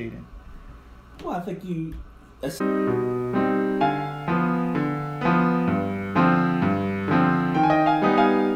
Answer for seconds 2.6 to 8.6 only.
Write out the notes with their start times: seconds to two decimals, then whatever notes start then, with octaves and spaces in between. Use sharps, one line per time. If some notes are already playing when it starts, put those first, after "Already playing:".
Already playing: G3 C4 D#4 D#5
2.87 B2
3.33 G3 C4 D#4
3.81 D3 F5 G#5
4.28 F3 B3
4.75 D3
5.21 F3 B3
5.67 G2
6.15 D3 F3 C4
6.62 G2
7.08 D3 F3 C4
7.54 D#3 G5
7.63 G#5
7.70 D#5 G5
7.86 F5 G#5
8.02 G3 B3 D#4
8.17 F5 G#5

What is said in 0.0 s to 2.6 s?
dating? Well, I think you, as